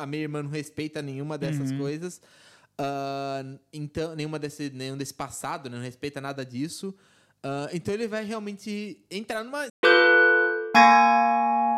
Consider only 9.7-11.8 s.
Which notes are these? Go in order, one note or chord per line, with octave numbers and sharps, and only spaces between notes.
F4 A4 B4 D6 F#6 G6
A#3 G#5 C#6 G#6 A#6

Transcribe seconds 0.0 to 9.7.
a minha irmã não respeita nenhuma dessas uhum. coisas. Uh, então, nenhuma desse, nenhum desse passado, né? não respeita nada disso. Uh, então ele vai realmente entrar numa.